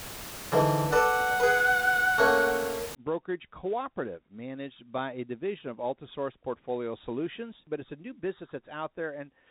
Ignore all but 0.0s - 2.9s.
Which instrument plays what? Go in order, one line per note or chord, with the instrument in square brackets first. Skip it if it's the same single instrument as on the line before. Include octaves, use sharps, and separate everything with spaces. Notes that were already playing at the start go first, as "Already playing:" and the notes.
[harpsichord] G#2 D3 E3
[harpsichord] A4 B4 D5 [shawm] F#5
[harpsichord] G#4 B4
A3 A#3 C#4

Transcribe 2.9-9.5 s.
brokerage cooperative managed by a division of Altisource Portfolio Solutions. But it's a new business that's out there and